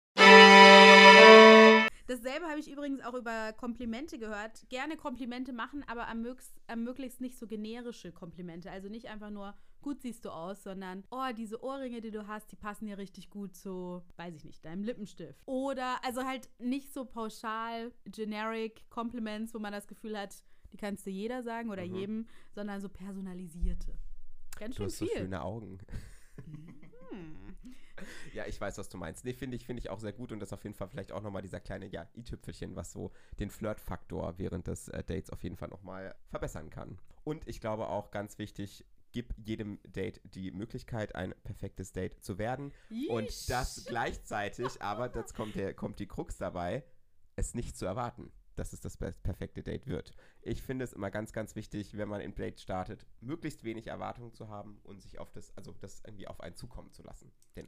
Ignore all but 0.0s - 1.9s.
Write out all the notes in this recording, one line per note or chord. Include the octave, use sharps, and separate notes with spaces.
G3 A4 D5 B5 D#6
A3